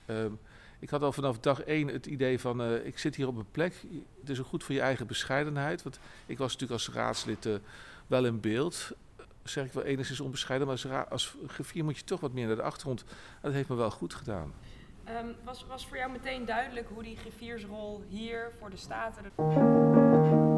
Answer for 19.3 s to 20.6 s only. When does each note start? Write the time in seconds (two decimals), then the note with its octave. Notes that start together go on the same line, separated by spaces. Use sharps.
19.39 D#3
19.56 A#3 C#4
19.75 D#3
19.94 A#3 C#4
20.12 D#3
20.31 A#3 D#4 A#4